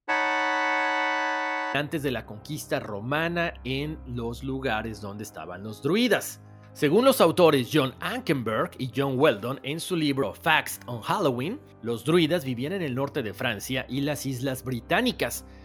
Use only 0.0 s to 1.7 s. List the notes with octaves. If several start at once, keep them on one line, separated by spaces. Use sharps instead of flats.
D#4 C#5 F#5 A5 B5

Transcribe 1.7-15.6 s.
antes de la conquista romana en los lugares donde estaban los druidas. Según los autores John Ankenberg y John Weldon en su libro Facts on Halloween, los druidas vivían en el norte de Francia y las islas británicas.